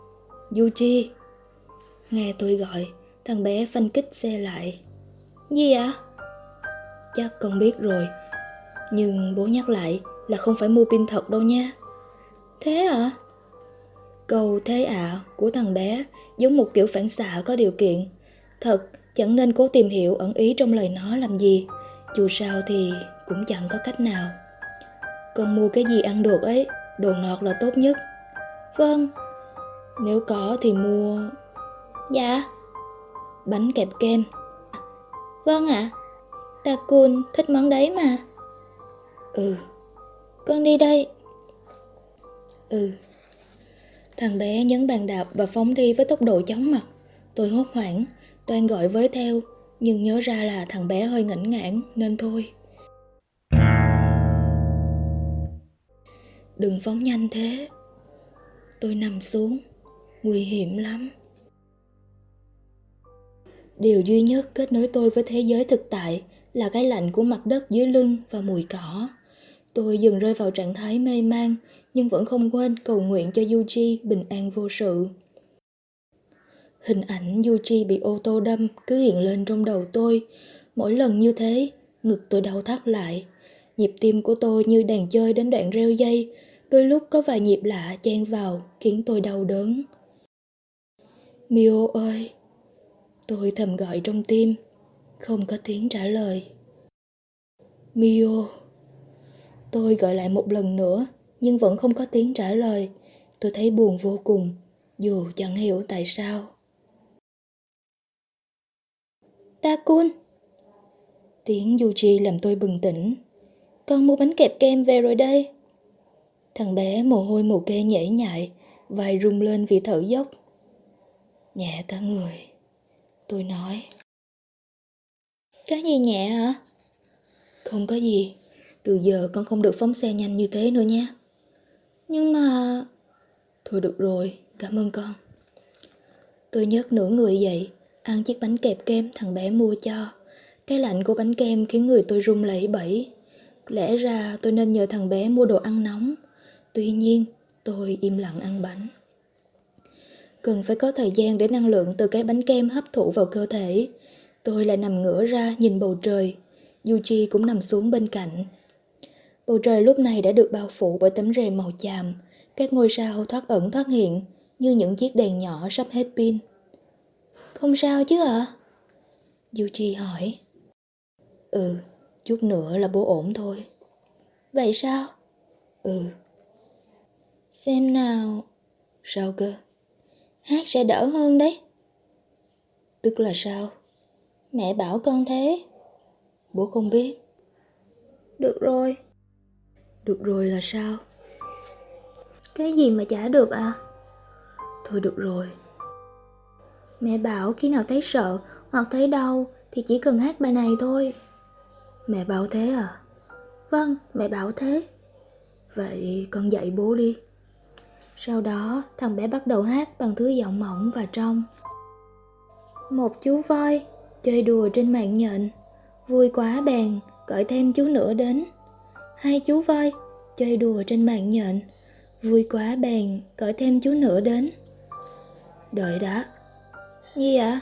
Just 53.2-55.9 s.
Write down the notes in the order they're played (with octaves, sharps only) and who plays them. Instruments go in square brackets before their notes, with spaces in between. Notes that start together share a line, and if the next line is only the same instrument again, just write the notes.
[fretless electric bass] D#2 A2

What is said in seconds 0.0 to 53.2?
Yuji. Nghe tôi gọi, thằng bé phanh kích xe lại. Gì ạ? À? Chắc con biết rồi. Nhưng bố nhắc lại là không phải mua pin thật đâu nha. Thế à? Câu thế ạ à của thằng bé giống một kiểu phản xạ có điều kiện. Thật, chẳng nên cố tìm hiểu ẩn ý trong lời nó làm gì. Dù sao thì cũng chẳng có cách nào. Con mua cái gì ăn được ấy, đồ ngọt là tốt nhất. Vâng. Nếu có thì mua... Dạ. Bánh kẹp kem. Vâng ạ. À. Takun thích món đấy mà. Ừ. Con đi đây. Ừ. Thằng bé nhấn bàn đạp và phóng đi với tốc độ chóng mặt. Tôi hốt hoảng, toàn gọi với theo, nhưng nhớ ra là thằng bé hơi ngẩn ngãn nên thôi.